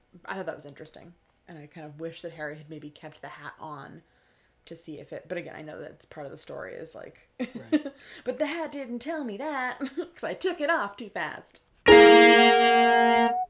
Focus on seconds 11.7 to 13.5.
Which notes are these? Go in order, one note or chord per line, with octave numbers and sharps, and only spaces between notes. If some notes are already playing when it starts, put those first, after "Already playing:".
E4 G#4 A#4 F5
F#5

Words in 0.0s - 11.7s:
I thought that was interesting, and I kind of wish that Harry had maybe kept the hat on to see if it but again i know that's part of the story is like Right. but the hat didn't tell me that because i took it off too fast